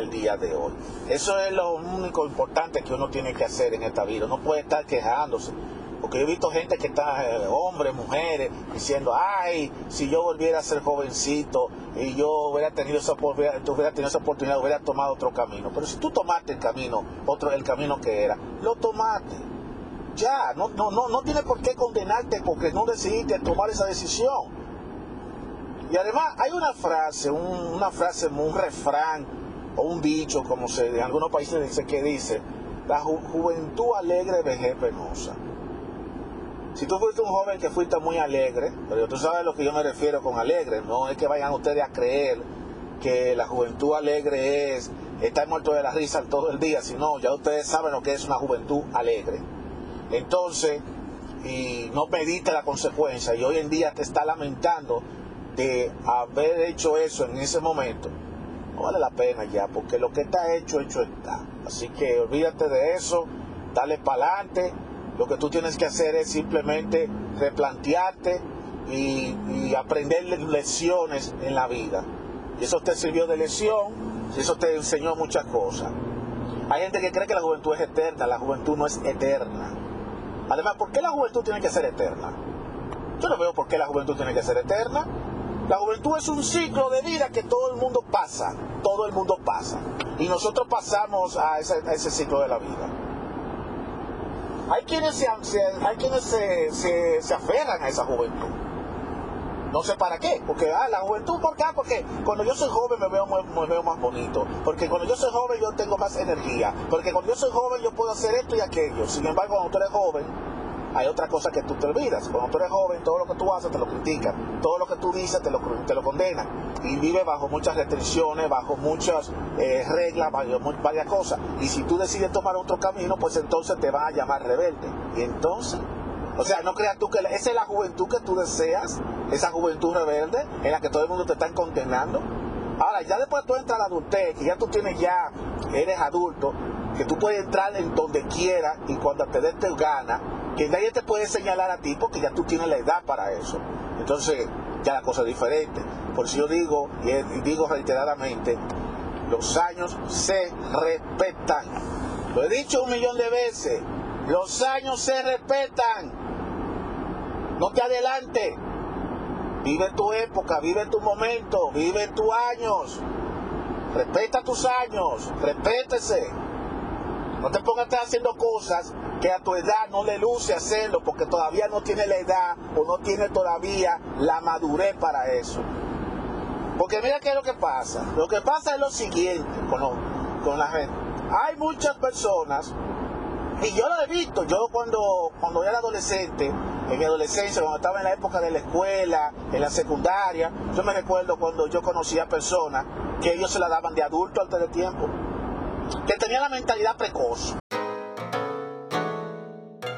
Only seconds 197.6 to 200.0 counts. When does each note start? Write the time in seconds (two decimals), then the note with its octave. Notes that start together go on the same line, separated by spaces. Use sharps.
197.71 G#3 C4 D#4 G#4 B4
198.17 A#2 F3
198.32 C#3 B3 C#4 A4
198.91 E3 G#3 A3 D4 F#4 C#5
199.82 B2 F5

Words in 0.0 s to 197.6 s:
el día de hoy. Eso es lo único importante que uno tiene que hacer en esta vida. No puede estar quejándose. Porque yo he visto gente que está, eh, hombres, mujeres, diciendo, ay, si yo volviera a ser jovencito y yo hubiera tenido esa, hubiera tenido esa oportunidad, hubiera tomado otro camino. Pero si tú tomaste el camino, otro, el camino que era, lo tomaste ya, no, no, no, no tiene por qué condenarte porque no decidiste tomar esa decisión. Y además hay una frase, una frase, un refrán o un dicho, como se en algunos países dice, que dice, la juventud alegre, vejez penosa. Si tú fuiste un joven que fuiste muy alegre, pero tú sabes a lo que yo me refiero con alegre, no es que vayan ustedes a creer que la juventud alegre es estar muerto de la risa todo el día, sino ya ustedes saben lo que es una juventud alegre. Entonces, y no pediste la consecuencia y hoy en día te está lamentando de haber hecho eso en ese momento, no vale la pena ya, porque lo que está hecho, hecho está. Así que olvídate de eso, dale para adelante. Lo que tú tienes que hacer es simplemente replantearte y, y aprender lecciones en la vida. Y eso te sirvió de lección, y eso te enseñó muchas cosas. Hay gente que cree que la juventud es eterna, la juventud no es eterna. Además, ¿por qué la juventud tiene que ser eterna? Yo no veo por qué la juventud tiene que ser eterna. La juventud es un ciclo de vida que todo el mundo pasa, todo el mundo pasa. Y nosotros pasamos a ese, ciclo de la vida. Hay quienes, se, se aferran a esa juventud. No sé para qué, porque ah, la juventud, ¿por qué? Porque cuando yo soy joven me veo, me veo más bonito, porque cuando yo soy joven yo tengo más energía, porque cuando yo soy joven yo puedo hacer esto y aquello. Sin embargo, cuando tú eres joven, hay otra cosa que tú te olvidas. Cuando tú eres joven, todo lo que tú haces te lo critican, todo lo que tú dices te lo, te lo condenan, y vive bajo muchas restricciones, bajo muchas eh, reglas, varias cosas. Y si tú decides tomar otro camino, pues entonces te van a llamar rebelde. Y entonces o sea, no creas tú que esa es la juventud que tú deseas, esa juventud rebelde en la que todo el mundo te está condenando. Ahora, ya después tú entras a la adultez, que ya tú tienes ya, eres adulto, que tú puedes entrar en donde quieras y cuando te des te gana, que nadie te puede señalar a ti porque ya tú tienes la edad para eso. Entonces, ya la cosa es diferente. Por eso yo digo, y digo reiteradamente, los años se respetan. Lo he dicho un millón de veces, los años se respetan. No te adelante. Vive tu época, vive tu momento, vive tus años. Respeta tus años, respétese. No te pongas haciendo cosas que a tu edad no le luce hacerlo porque todavía no tiene la edad o no tiene todavía la madurez para eso. Porque mira qué es lo que pasa. Lo que pasa es lo siguiente con, con la gente. Hay muchas personas y yo lo he visto, yo cuando, cuando era adolescente, en mi adolescencia, cuando estaba en la época de la escuela, en la secundaria, yo me recuerdo cuando yo conocía personas que ellos se la daban de adulto antes de tiempo, que tenían la mentalidad precoz.